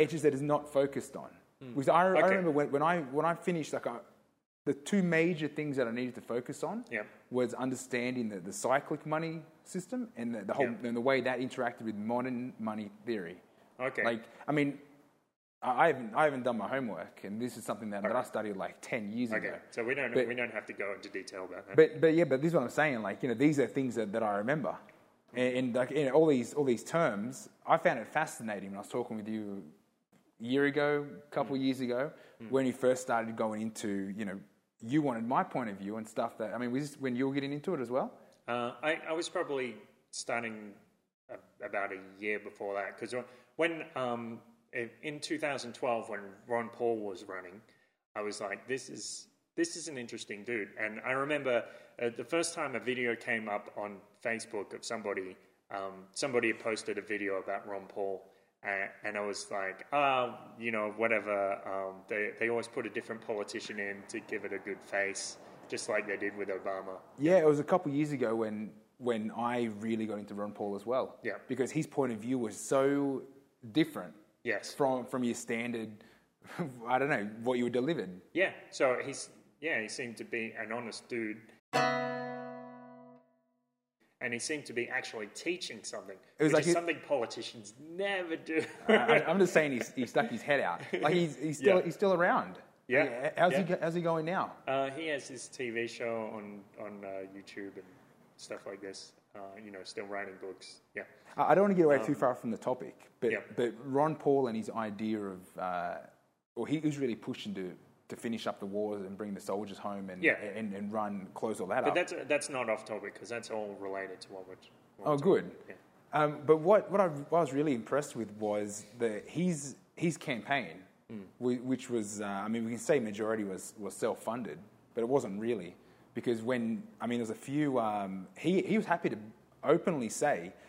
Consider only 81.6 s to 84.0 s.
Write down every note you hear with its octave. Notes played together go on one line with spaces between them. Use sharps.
C#3 B3 D#5 E5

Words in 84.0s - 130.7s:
and he seemed to be actually teaching something, It was which like he- something politicians never do. I, I'm just saying he's, he stuck his head out. Like he's, he's still Yeah. he's still around. Yeah. How's he Yeah. go- how's he going now? Uh, he has his TV show on on uh, YouTube and stuff like this. Uh, you know, still writing books. Yeah, I don't want to get away too far from the topic, but Yeah. but Ron Paul and his idea of, uh, well, he was really pushing to to finish up the wars and bring the soldiers home and Yeah. and, and run close all that but up. But that's that's not off topic because that's all related to what we're. What Oh, good. Yeah. Um, but what, what, I, what I was really impressed with was the, his, his campaign, whi- which was, uh, I mean, we can say majority was, was self funded, but it wasn't really. Because when, I mean, there was a few, um, he, he was happy to openly say